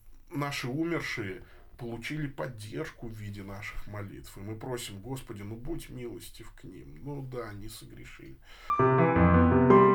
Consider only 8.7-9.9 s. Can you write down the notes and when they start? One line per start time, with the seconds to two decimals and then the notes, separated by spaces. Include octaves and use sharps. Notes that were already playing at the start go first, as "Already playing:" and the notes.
Already playing: D6
8.79 C3
8.98 E3
9.16 F2
9.34 B3
9.52 C3
9.70 G3 C6